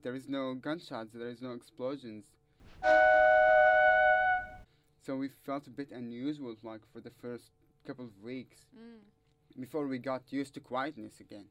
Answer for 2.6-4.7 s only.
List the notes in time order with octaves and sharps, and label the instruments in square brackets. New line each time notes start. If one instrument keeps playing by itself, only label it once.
[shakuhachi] D#5 [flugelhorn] F#5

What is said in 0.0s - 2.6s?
There is no gunshots. There is no explosions.